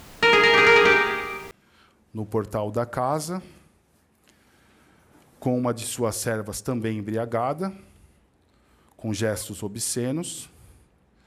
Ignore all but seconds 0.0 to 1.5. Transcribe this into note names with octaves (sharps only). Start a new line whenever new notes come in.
A#4
G#4
A#4
G4 G#4
A#4
G#4
G4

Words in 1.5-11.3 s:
no portal da casa, com uma de suas servas também embriagada, com gestos obscenos.